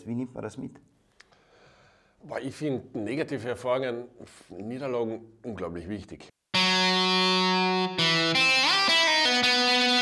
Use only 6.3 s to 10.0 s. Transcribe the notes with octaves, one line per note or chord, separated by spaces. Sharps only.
F#3
E3
C4
G4
E4
D#4
B3
B3